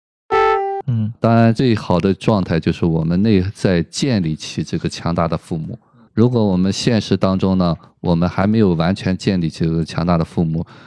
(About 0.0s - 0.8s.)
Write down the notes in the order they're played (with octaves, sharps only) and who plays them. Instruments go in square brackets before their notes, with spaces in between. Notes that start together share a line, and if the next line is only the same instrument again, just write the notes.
[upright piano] G4 [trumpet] A4